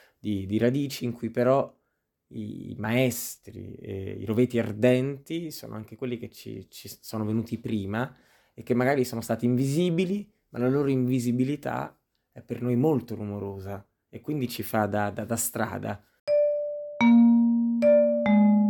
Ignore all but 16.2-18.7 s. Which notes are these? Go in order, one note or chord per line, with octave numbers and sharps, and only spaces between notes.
D5
A#3
D5
G#3